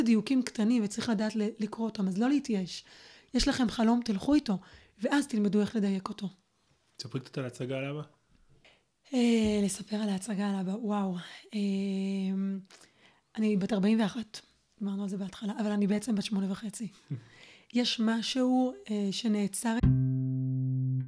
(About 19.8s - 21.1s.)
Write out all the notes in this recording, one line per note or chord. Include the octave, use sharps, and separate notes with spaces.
C3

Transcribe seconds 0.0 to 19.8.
דיוקים קטנים, וצריך לדעת לקרוא אותם, אז לא להתייאש. יש לכם חלום, תלכו איתו, ואז תלמדו איך לדייק אותו. תספרי קצת על ההצגה על אבא. אה, לספר על ההצגה על אבא, וואו. אני בת 41, דיברנו על זה בהתחלה, אבל אני בעצם בת שמונה וחצי. יש משהו אה, שנעצר